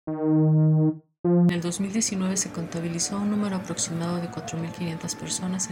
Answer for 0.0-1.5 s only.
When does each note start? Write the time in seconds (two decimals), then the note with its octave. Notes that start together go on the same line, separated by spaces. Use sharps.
0.07 D#3
1.24 F3